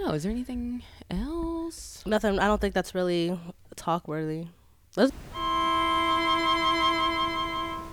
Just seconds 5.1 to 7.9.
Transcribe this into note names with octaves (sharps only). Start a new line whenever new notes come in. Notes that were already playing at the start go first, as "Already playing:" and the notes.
E4 C6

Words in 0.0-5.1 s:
know. Is there anything else? Nothing. I don't think that's really talk worthy. There's